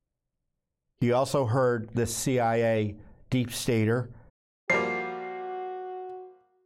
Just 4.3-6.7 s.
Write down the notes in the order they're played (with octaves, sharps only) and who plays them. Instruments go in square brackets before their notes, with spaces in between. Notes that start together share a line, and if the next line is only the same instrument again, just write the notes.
[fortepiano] F3 G3 A#3 [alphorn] F#4 [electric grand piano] C7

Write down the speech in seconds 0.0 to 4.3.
He also heard this CIA deep stater